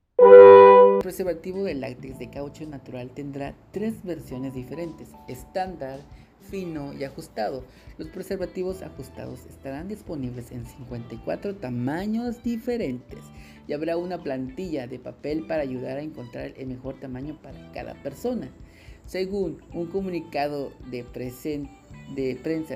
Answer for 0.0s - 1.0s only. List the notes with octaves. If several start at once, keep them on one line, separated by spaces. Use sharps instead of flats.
G3 G4 B4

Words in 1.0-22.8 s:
preservativo de láctex de caucho natural tendrá tres versiones diferentes, estándar, fino y ajustado. Los preservativos ajustados estarán disponibles en 54 tamaños diferentes y habrá una plantilla de papel para ayudar a encontrar el mejor tamaño para cada persona. Según un comunicado de, de prensa